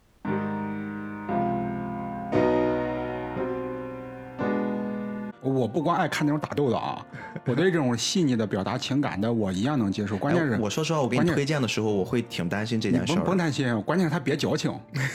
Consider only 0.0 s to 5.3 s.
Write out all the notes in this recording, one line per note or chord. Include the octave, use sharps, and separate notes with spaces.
G#2 D#3 G3
C#2 C3 F3
B1 B2 F#3 B3 D#4
B2 G3 C4
B2 G#3 B3 D4